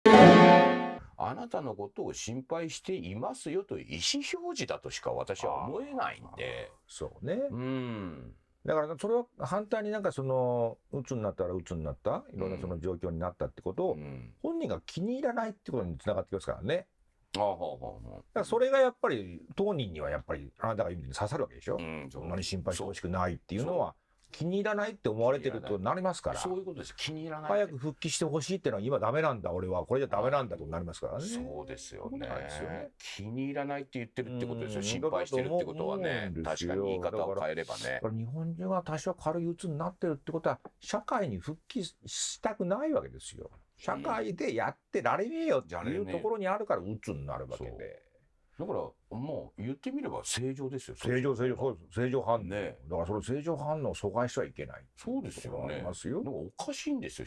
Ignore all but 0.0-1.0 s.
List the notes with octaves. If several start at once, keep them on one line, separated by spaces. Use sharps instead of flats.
F3 G#3 A3 B3 C#4